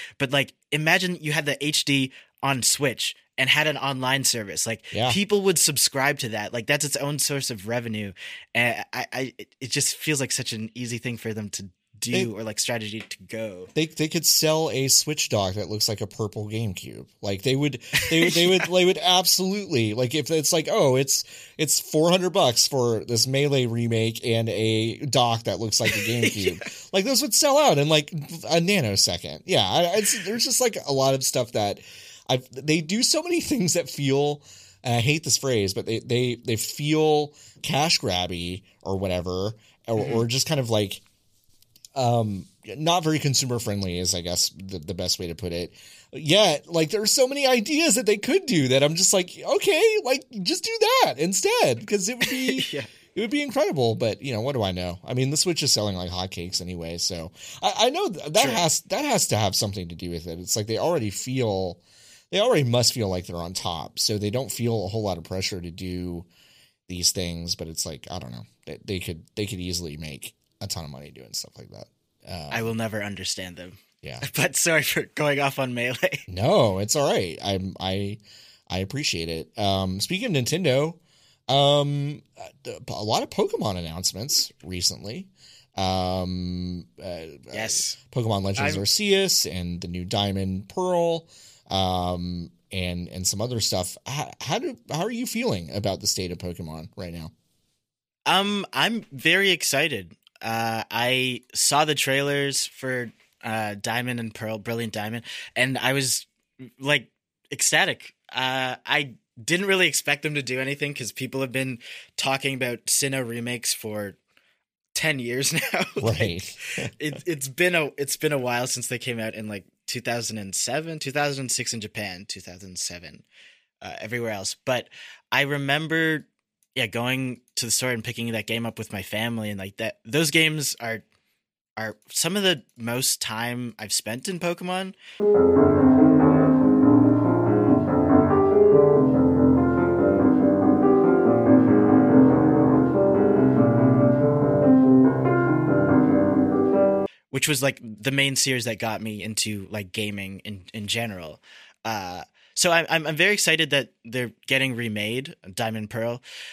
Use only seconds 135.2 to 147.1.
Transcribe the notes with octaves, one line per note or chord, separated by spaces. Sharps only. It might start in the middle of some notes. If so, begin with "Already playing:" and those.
Already playing: G#3
F2
G1
C4
D#3
D#2
C4
G#2
A#1
D#4
F3
G#2
G1
F2
G1
G4
G#3
D3
F1
F2
F1
F4
F3
G2
G#1
G2
G#1
G4
F3
A#2
G#1
G#2
G#1
F1
D#2
F1
F4
G3
G#2
C2
A#2
C2
D4
D3
G2
C4
C3
C2
F4
D#3
G2
G#1
G2
G#1
G4
G3